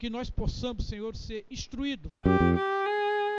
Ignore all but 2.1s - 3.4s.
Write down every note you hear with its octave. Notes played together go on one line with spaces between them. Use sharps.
F#2 G4
F2
G4
G#4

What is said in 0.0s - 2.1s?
que nós possamos, Senhor, ser instruídos